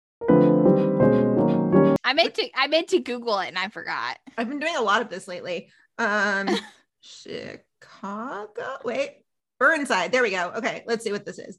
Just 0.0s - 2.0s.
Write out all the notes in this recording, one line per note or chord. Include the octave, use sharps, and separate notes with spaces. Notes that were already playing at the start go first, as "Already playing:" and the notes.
A#4
D3 F3 A3 C4 B4
D#3 G3 C4
B2 G#3 C#4 C5
D#3 F#3 A#3 C#4
D#3 G3 A#3 C#4 C#5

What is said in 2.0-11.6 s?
I meant to I meant to Google it and I forgot. I've been doing a lot of this lately. Um Chicago. Wait. Burnside. There we go. Okay, let's see what this is.